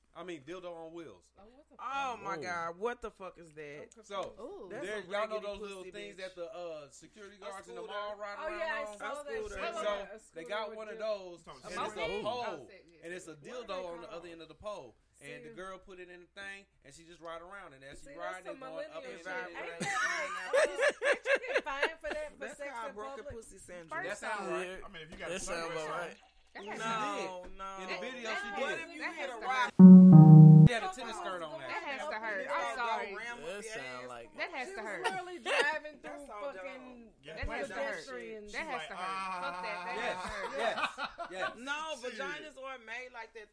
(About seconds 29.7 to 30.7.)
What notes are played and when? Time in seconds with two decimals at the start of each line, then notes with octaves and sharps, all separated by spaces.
29.79 F#3
30.13 D#3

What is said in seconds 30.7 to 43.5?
She had a tennis skirt on. That, that has to hurt. I'm sorry. That sounds like that has to hurt. Literally driving through fucking that has to hurt. That has to hurt. Fuck that. That has. Ah. Yes, yes. No, vaginas aren't made like that.